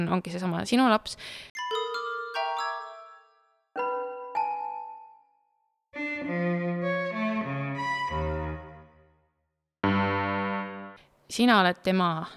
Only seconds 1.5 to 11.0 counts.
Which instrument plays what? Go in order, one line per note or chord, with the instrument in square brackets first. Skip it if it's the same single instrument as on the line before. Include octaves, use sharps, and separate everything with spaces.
[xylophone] B5 A6 C7
A4 A#4 D#6
D6 F6
E5 G5 A#5 C#6 G6
D6 E6 G#6
[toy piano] C#4 B4 B5
G#5 A5
[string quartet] D4
F3
C#5
A3
C#3
B5
D#2
[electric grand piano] G2